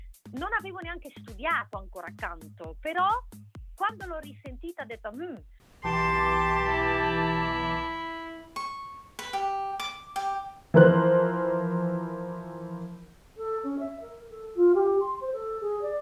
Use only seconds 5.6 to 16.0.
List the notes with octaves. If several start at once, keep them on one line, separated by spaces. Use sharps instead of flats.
B1 E3 G4 A5 C6 D6
E4
C#6
B4
G4
D6
G4
E3 F3 A#4 C5 F#6
A4
C#4
E5
A#4
A4
F4
G4
C6
C5
A4
G#4
D5